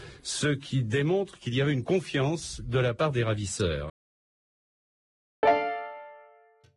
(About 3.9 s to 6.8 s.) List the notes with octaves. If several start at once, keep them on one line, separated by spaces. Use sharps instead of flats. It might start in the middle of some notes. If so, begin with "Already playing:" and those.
A4 D5 F5